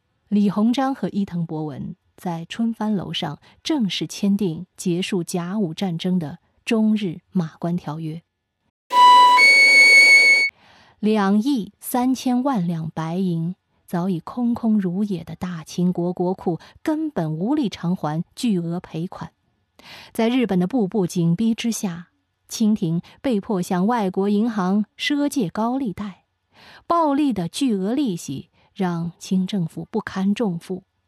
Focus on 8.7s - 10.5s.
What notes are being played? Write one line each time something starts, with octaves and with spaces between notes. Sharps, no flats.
B5
C#7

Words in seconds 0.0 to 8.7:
李鸿章和伊藤博文在春帆楼上正式签订结束甲午战争的中日马关条约。